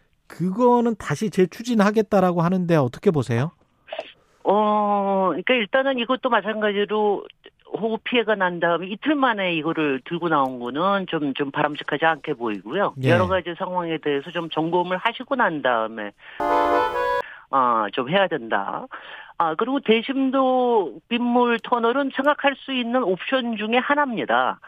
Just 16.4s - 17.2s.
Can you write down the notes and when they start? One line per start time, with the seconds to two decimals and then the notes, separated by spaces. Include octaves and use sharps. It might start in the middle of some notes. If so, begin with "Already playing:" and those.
Already playing: D4 F4 G#4
16.49 A4 B4
16.71 A4 B4
16.94 B4 C#5